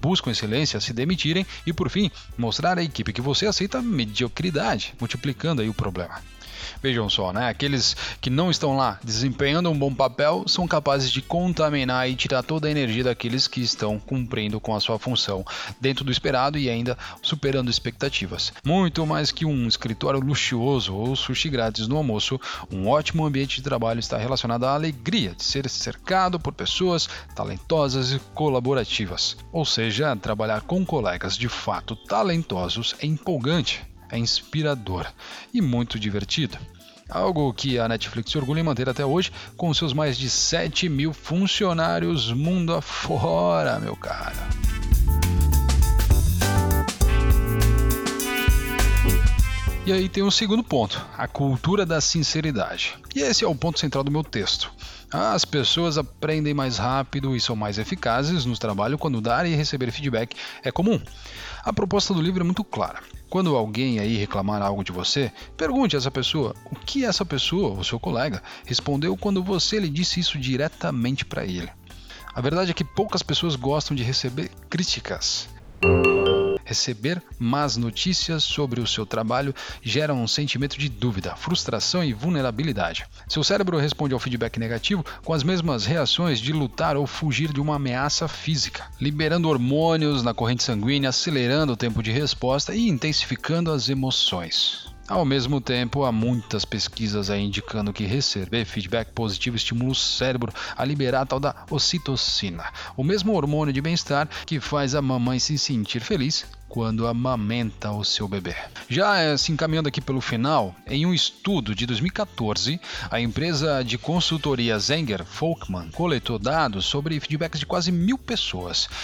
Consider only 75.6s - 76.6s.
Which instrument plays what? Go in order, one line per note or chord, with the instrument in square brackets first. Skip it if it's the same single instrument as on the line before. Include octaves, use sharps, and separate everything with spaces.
[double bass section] F2 [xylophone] G4
[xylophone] G4
[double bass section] G2
[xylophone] A#4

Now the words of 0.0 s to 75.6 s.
buscam excelência a se demitirem e, por fim, mostrar à equipe que você aceita mediocridade, multiplicando aí o problema. Vejam só, né? Aqueles que não estão lá desempenhando um bom papel são capazes de contaminar e tirar toda a energia daqueles que estão cumprindo com a sua função dentro do esperado e ainda superando expectativas. Muito mais que um escritório luxuoso ou sushi grátis no almoço, um ótimo ambiente de trabalho está relacionado à alegria de ser cercado por pessoas talentosas e colaborativas. Ou seja, trabalhar com colegas de fato talentosos é empolgante é inspirador e muito divertido. Algo que a Netflix se orgulha em manter até hoje, com seus mais de 7 mil funcionários mundo afora, meu cara. E aí tem um segundo ponto, a cultura da sinceridade. E esse é o ponto central do meu texto. As pessoas aprendem mais rápido e são mais eficazes no trabalho quando dar e receber feedback é comum. A proposta do livro é muito clara. Quando alguém aí reclamar algo de você, pergunte a essa pessoa o que essa pessoa, o seu colega, respondeu quando você lhe disse isso diretamente para ele. A verdade é que poucas pessoas gostam de receber críticas.